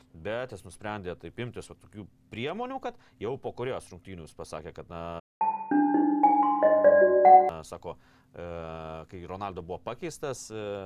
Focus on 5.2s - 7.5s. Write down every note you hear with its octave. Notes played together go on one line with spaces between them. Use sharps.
A5
D4
D#4
G#5
C6
D#5
D5
F#4
F#5